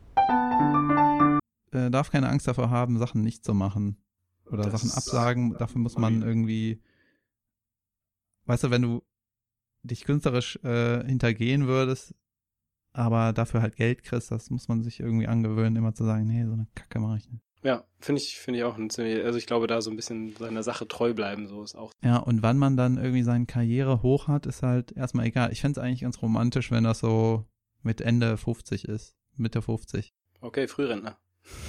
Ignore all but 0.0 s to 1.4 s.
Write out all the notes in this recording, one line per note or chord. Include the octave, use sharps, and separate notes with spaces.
G5
B3 A5
A5
D3
D6
D4
A5
D3 D6